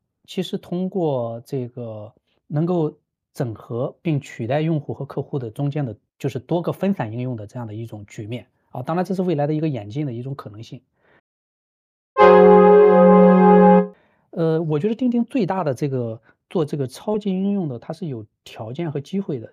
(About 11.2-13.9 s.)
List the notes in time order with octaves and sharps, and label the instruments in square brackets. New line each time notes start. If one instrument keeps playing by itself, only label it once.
[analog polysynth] F#3 G#4 C5